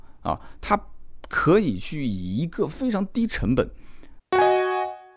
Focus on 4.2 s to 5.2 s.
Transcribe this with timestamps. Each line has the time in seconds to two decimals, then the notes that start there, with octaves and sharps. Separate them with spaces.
4.32 F#4
4.35 F#5
4.38 G#5
4.41 D#5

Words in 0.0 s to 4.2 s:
啊，它可以去以一个非常低成本